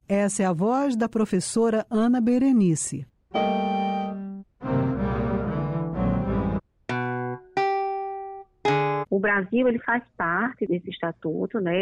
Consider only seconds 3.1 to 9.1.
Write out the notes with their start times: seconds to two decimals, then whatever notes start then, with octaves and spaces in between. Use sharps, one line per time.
3.35 G3 A3 A#3 D#5 G5
4.63 F#1 A2 C3 D#3 A#3 C4
4.94 C2 F#2 A#2 G3 G#3 A#3
5.46 D3 E3
5.93 A#1 D#2 D3 F#3 G#3 C4
6.27 A1 F#2 E3 G3 G#3
6.89 B2
7.57 G4
8.65 D3 G#4